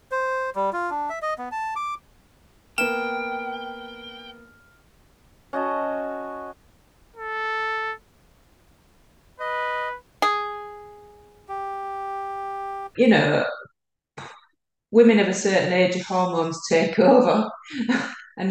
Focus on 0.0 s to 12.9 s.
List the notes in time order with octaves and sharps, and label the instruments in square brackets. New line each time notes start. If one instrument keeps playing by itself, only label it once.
[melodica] C5
G3
F4
D4
E5
D#5
B3
A5
D6
[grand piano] A#3 B3 [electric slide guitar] G5 [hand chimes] F6 [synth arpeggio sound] E7
[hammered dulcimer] C#4 F#4 D#5 A5
[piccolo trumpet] A4
[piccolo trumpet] B4 [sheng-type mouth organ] D#5
[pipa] G#4
[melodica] G4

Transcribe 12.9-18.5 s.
you know, women of a certain age, of hormones take over and